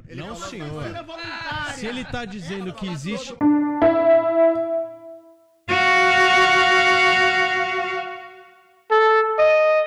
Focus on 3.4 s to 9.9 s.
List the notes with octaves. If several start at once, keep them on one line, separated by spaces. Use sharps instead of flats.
D4
E4
F#4 F5
A4
D#5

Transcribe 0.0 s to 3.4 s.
Ele Não, senhor. Voluntária. Se ele tá dizendo que existe.